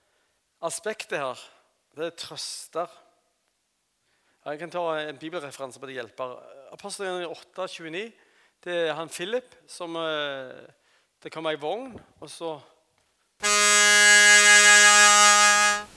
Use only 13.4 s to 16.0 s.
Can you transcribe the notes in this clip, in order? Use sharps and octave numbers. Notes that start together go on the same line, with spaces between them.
G#3 G#4